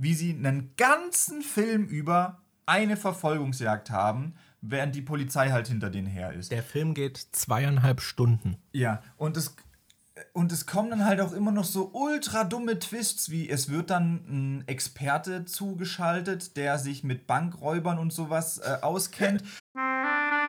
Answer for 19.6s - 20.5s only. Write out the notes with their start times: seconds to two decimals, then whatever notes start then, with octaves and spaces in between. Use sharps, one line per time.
19.77 C4
20.04 D4
20.31 D4